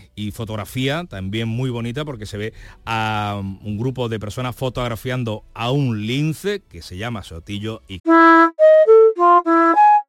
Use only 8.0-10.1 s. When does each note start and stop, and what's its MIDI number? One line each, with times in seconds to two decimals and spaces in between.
8.06 8.44 64
8.59 8.82 75
8.86 9.06 69
9.17 9.37 65
9.45 9.74 64
9.75 9.96 80